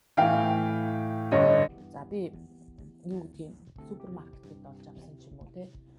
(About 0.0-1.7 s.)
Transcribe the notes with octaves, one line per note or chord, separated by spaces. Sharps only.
A2 E3 F5 G5
G2 D3 C#5 D#5